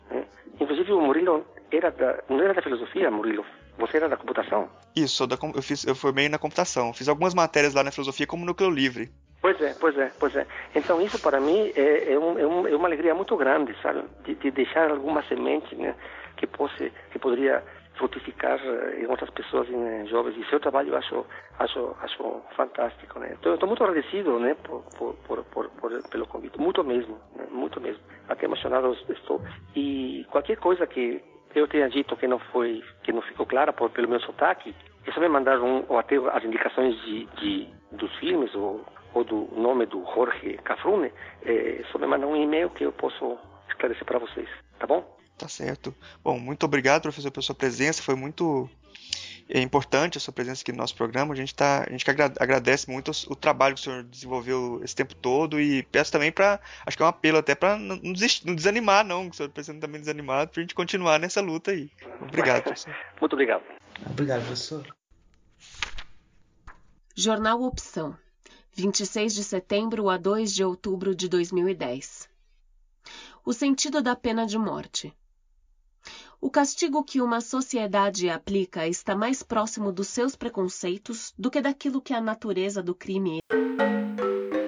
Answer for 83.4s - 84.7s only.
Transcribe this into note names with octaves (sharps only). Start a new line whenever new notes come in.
C4 A4 A#4
G#3 A#4 C#5 A5
G4 B4
D#4 C5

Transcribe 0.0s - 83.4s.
Né? Inclusive o Murilo era da, não era da filosofia, Murilo? Você era da computação? Isso, da, eu, fiz, eu formei na computação. Fiz algumas matérias lá na filosofia como núcleo livre. Pois é, pois é, pois é. Então isso para mim é, é, um, é, um, é uma alegria muito grande, sabe? De, de, deixar alguma semente né, que, possa, que poderia frutificar eh, em outras pessoas em jovens. E seu trabalho eu acho, acho, acho fantástico, né? Então, estou muito agradecido, né, por, por, por, por, pelo convite. Muito mesmo, né? muito mesmo. Até emocionado estou. E qualquer coisa que eu tenha dito que não foi, que não ficou clara por, pelo meu sotaque, só me mandar um, ou até as indicações de, de dos filmes ou, ou do nome do Jorge Cafrune, é só me mandar um e-mail que eu posso esclarecer para vocês, tá bom? Tá certo. Bom, muito obrigado, professor, pela sua presença. Foi muito é importante a sua presença aqui no nosso programa. A gente, tá, a gente agradece muito o, trabalho que o senhor desenvolveu esse tempo todo e peço também para, acho que é um apelo até para não, não, desanimar, não, que o senhor está sendo também desanimado, para a gente continuar nessa luta aí. Obrigado, professor. Muito obrigado. Obrigado, professor. Jornal Opção, 26 de setembro a 2 de outubro de 2010. O sentido da pena de morte. O castigo que uma sociedade aplica está mais próximo dos seus preconceitos do que daquilo que a natureza do crime